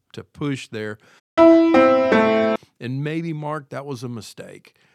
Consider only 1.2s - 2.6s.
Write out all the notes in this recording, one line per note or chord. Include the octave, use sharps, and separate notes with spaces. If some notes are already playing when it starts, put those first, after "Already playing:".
E4
C4
A3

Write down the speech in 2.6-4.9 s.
And maybe, Mark, that was a mistake.